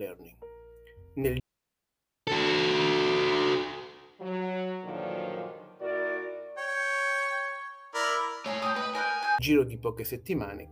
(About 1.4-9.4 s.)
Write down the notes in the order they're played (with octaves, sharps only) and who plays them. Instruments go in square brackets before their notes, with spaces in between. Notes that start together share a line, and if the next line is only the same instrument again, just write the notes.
[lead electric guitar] F#4 A4
[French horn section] F#3
G2 A#2 D3 D#3 F3 F#3
A#2 E4 F#4 A#4 D5
[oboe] C#5 [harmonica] G5
[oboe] E4 [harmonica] A#4 D5 B5
[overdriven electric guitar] A3 C#5 [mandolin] G#4 G#5 A#5
[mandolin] G5 G#5 D#6
[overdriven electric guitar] B4 [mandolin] D#5 B5
[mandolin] A#4 G5 F#6 [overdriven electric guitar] G#5
[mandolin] G#4 G6